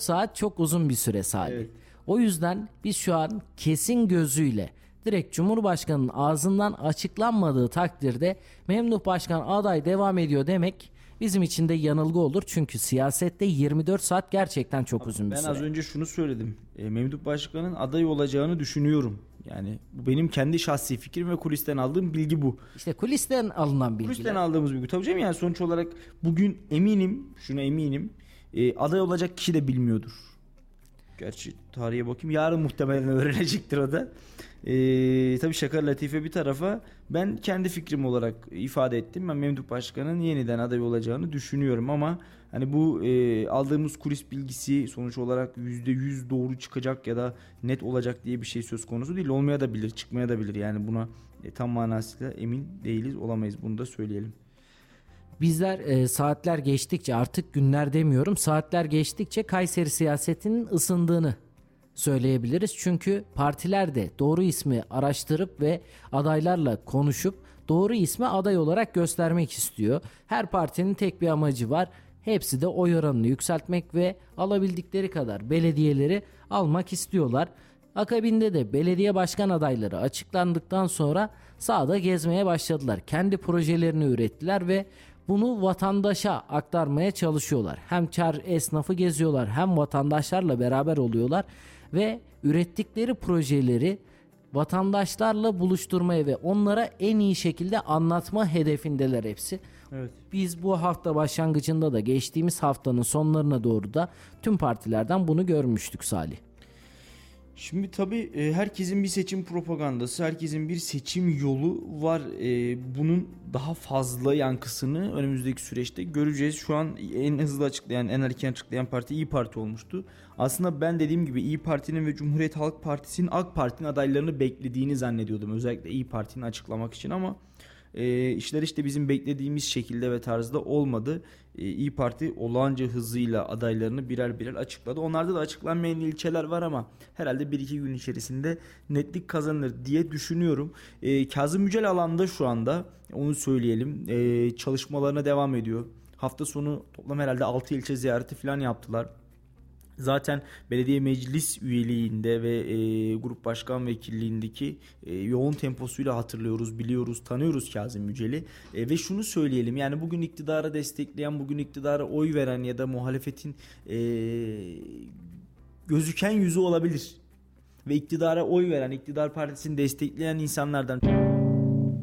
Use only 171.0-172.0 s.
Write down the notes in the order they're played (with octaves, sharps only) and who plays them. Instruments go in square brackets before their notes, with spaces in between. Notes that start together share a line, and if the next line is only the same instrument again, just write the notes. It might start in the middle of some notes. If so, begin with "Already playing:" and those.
[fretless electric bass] A2 C#3 G3